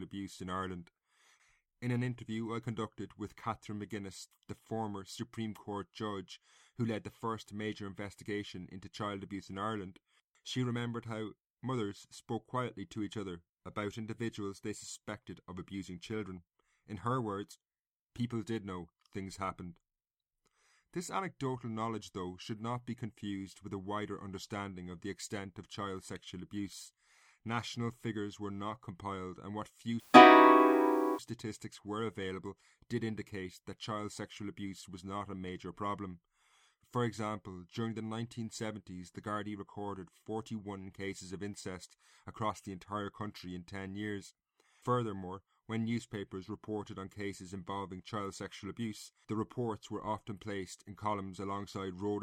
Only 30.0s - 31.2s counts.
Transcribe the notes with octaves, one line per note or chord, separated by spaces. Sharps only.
C#4 D#4 E4 F#4 G4 B4